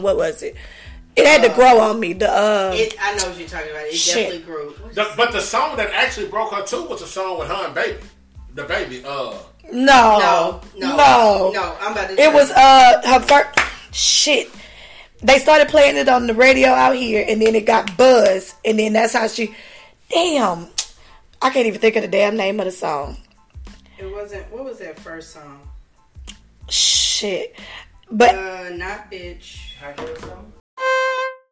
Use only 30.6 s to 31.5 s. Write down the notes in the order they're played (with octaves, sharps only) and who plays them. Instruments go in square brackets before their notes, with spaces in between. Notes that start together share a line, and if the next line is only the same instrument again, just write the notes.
[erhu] C5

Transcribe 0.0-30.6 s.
What was it? It had to grow on me. The uh, It, I know what you're talking about. It Shit. definitely grew. The- but the song that actually broke her too was a song with her and Baby. DaBaby, uh, no, No, no, no, no. I'm about to. It was uh her first shit. They started playing it on the radio out here, and then it got buzz, and then that's how she. Damn, I can't even think of the damn name of the song. It wasn't. What was that first song? Shit, but Uh, not bitch. Hot girl summer?